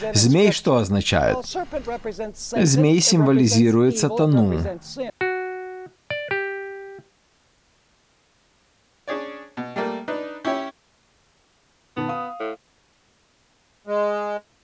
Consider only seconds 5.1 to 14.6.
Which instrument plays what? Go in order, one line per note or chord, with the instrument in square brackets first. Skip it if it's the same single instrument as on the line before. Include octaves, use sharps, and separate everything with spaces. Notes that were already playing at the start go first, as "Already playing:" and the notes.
[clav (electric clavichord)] F#4
D5
G4
[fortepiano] C#4 D4 G#4 C#5 D5
B2
G3 A3 A#3
D4 D#4 B4
C#4 E4 G4 C#5
[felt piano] B2 D#3 A5 [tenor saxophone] B3
[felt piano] F5 D#6
[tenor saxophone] A2
[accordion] G#3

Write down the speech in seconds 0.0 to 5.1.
Змей что означает? Змей символизирует сатану.